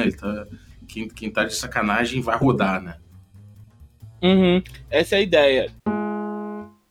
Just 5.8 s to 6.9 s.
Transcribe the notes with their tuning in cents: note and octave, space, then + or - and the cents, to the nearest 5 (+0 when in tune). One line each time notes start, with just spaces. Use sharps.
G#3 +10 F4 -40